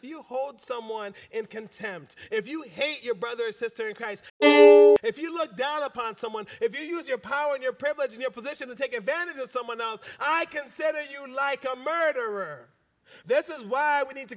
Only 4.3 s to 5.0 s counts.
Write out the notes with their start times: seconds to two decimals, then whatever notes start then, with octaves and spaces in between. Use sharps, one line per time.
4.42 D4 G#4